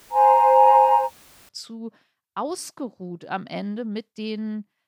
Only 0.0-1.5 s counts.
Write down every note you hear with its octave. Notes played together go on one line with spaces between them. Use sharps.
C5 G#5 A#5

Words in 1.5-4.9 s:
zu ausgeruht am Ende mit den